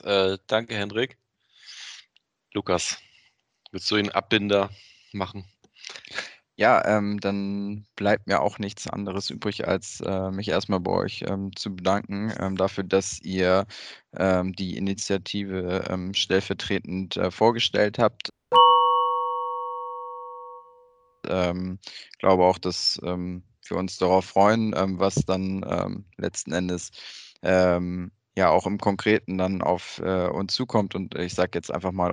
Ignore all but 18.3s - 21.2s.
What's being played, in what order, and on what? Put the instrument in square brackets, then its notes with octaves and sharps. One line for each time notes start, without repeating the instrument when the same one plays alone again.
[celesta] B4 A#5 C#6 F#7